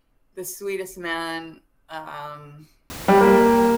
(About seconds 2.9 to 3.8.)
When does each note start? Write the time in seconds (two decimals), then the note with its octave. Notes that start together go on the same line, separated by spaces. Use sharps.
3.08 G3
3.21 A#3